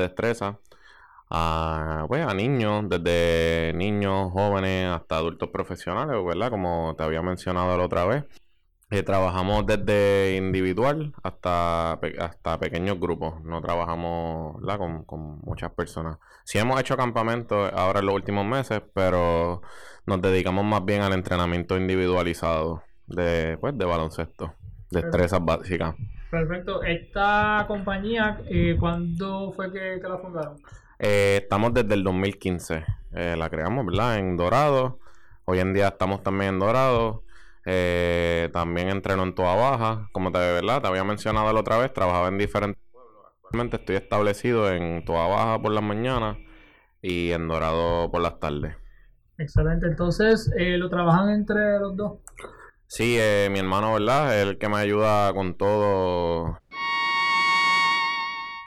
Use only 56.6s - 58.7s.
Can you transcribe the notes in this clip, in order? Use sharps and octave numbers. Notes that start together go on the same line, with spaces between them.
A#5 C#6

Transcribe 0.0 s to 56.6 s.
destreza a, pues, a niños, desde niños, jóvenes hasta adultos profesionales, ¿verdad? Como te había mencionado la otra vez. Eh, trabajamos desde individual hasta, hasta pequeños grupos. No trabajamos. Con, con muchas personas. Sí hemos hecho campamentos ahora en los últimos meses, pero nos dedicamos más bien al entrenamiento individualizado de, pues, de baloncesto. Destrezas básicas. Perfecto. Esta compañía, eh, ¿cuándo fue que, que la fundaron? Eh, estamos desde el 2015. Eh, la creamos, ¿verdad? En Dorado. Hoy en día estamos también en Dorado. Eh, también entreno en Toa Baja. Como te, ¿verdad? te había mencionado la otra vez, trabajaba en diferentes pueblos. Actualmente estoy establecido en Toa Baja por las mañanas y en Dorado por las tardes. Excelente. Entonces, eh, ¿lo trabajan entre los dos? Sí, eh, mi hermano, ¿verdad? Es el que me ayuda con todo,